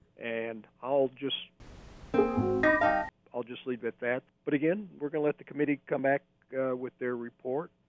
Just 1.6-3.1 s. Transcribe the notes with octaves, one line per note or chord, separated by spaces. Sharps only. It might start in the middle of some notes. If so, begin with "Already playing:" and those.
A#3 C4 G#4
G#1 F#4
D#4 B5 D6 A#6
G3 D#4 F5 G5 A5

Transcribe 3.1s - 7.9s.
I'll just leave it at that. But again, we're going to let the committee come back uh, with their report,